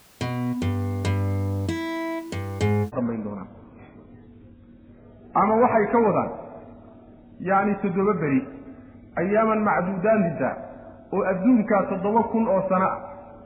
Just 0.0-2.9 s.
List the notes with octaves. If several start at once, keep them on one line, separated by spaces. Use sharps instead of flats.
B2
G2
G2
E4
G2
G#2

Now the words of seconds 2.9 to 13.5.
dambayn doonaan. Ama waxay ka wadaan yacni toddoba beri ayaaman macduudaantinta oo adduunkaa toddoba kun oo sano ah